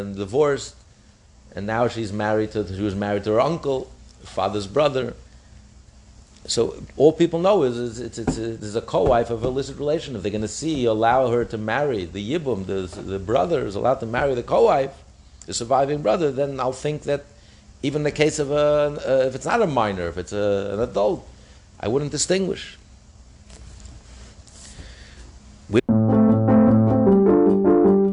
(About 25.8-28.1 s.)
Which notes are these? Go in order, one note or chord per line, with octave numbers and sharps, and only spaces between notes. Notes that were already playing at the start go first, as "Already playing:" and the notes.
A2
A3 C4
A2
A3 C4
A2
A3 C4
G3
D4 F4 A4
G3
D4 F4 A4
G3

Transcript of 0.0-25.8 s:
then divorced, and now she's married to she was married to her uncle, her father's brother. So all people know is, is it's, it's, a, there's a co-wife of illicit relation. If they're going to see allow her to marry the yibum, the, the brother is allowed to marry the co-wife, the surviving brother, then I'll think that even in the case of a, uh, if it's not a minor, if it's a, an adult, I wouldn't distinguish. Where